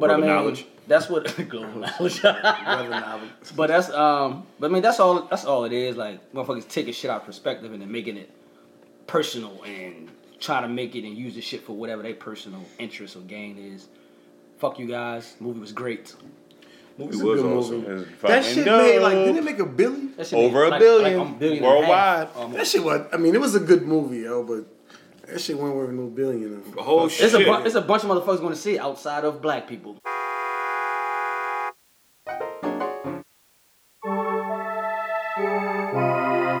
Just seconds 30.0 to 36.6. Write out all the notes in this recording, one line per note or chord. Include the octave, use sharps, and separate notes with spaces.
F#4 G#4 B4 F5 G5 G#5
D#5 F#5 G5
A4 A#4 C5 D#5
F#3 A#3 D4 G#4 C#5 D#5
F#4 G#4 C#5 D5 F#5 C6
C#3 F3 C#4 D4
G3 A4 A5 C#6
E5 A5
G3 G#4 A5 C#7
C3 F4 D#5 F5 B5 D#7